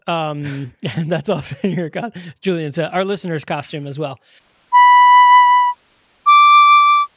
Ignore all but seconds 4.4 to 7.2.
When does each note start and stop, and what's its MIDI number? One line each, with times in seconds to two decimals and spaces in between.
4.73 5.69 83
6.26 7.02 86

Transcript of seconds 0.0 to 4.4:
Um, that's also in your co- Julian said our listener's costume as well.